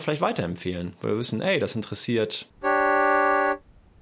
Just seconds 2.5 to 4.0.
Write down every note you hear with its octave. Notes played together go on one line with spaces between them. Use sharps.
D4 G4 C#5